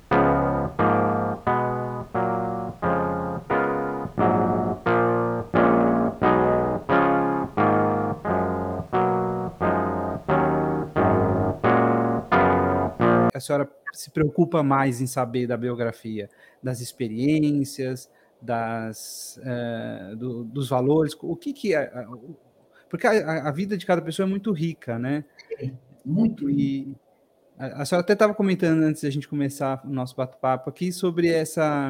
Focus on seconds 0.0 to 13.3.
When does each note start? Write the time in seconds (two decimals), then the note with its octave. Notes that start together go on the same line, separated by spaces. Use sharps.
0.11 C#2 C#3 F3 B3
0.79 G#2 F3 A#3
1.47 B2 G#3 B3
2.15 A#2 F#3 A#3
2.82 F2 C#3 F3 G#3
3.50 C#3 G#3 B3 F4 A#4
4.18 A#1 G#2 F#3
4.86 A#2 F3 A#3
5.54 A#1 A#2 G#3 C#4
6.22 B1 B2 G#3 D#4
6.89 C#3 F3 G#3 C#4 F4
7.57 G#2 D#3 A#3 F4
8.25 F#2 F3 G#3
8.93 B2 F#3 A#3
9.61 F#2 F3 G#3 D#4
10.29 D#2 D#3 F#3 C#4
10.96 G#1 F#2 D#3
11.64 A#2 G#3 C#4 F#4
12.32 F#2 C#3 F3 B3 F4
13.00 A#1 A#2 F3